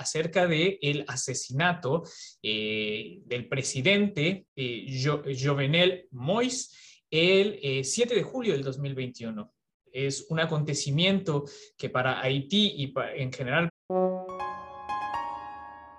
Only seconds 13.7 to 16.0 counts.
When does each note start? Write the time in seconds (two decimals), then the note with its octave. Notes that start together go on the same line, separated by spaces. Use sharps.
13.90 F#3
14.29 C#6
14.39 G#5 C6
14.89 G#5 C6
15.01 G#5 C6
15.14 A#5 C#6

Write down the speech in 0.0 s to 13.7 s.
acerca del el asesinato del presidente Jovenel Moïse el 7 eh, de julio del 2021 es un acontecimiento que para Haití y en general